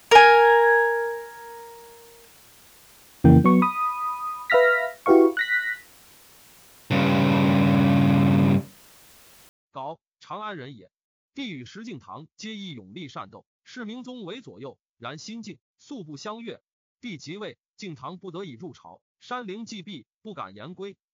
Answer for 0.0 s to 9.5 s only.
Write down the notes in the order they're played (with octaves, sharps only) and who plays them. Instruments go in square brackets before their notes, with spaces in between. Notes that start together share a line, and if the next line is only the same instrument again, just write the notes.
[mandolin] A#4 G#5
[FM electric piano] F2 C#3 E3 A#3 G5
F#3 B3 C#6
B5 D#6
B4 E5 F5 F6 A#6 B6
E4 F#4 G4 B4 F5 C#6
F#6 A#6 B6
[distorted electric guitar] G2 C#3